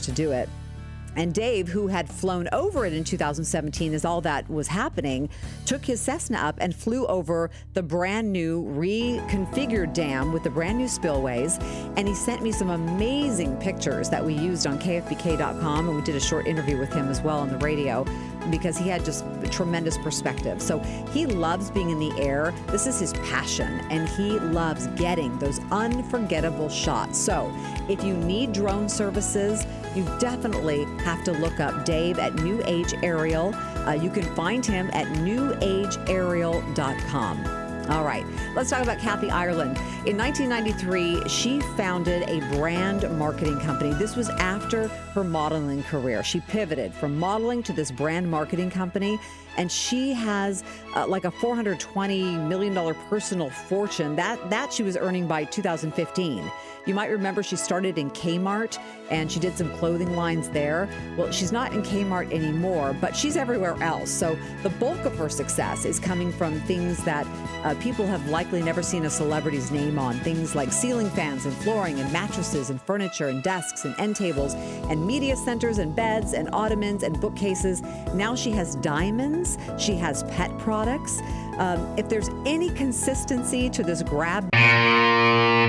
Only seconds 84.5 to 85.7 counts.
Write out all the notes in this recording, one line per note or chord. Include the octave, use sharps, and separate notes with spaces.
A#2